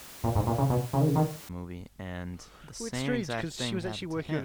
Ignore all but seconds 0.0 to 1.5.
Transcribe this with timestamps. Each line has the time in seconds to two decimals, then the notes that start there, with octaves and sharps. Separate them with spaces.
0.24 A#2
0.35 G#2
0.47 A#2
0.58 C#3
0.70 B2
0.93 C#3
1.01 D#3
1.08 C#3
1.16 D#3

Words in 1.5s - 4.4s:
movie, and the Well, it's same strange exact because thing she was actually working on